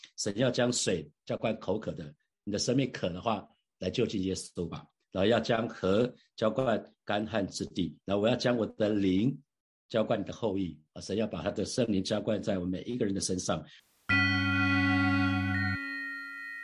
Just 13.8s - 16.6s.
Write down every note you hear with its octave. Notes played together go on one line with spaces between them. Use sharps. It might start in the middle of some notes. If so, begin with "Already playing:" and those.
G2 C#4 F#5 F6 B6 D#7
A#6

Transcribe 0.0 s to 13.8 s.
神要将水浇灌口渴的，你的生命渴的话，来就近耶稣吧。然后要将河浇灌干旱之地，然后我要将我的灵。浇灌你的后裔啊！神要把他的圣灵浇灌在我们每一个人的身上，